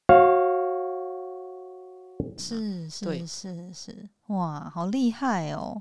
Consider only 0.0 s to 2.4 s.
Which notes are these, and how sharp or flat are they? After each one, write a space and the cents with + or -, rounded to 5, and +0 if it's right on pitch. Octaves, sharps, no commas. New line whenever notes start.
F#4 +0 C#5 -35 F5 +0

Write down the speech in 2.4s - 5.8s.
是是是是，哇，好厉害哦！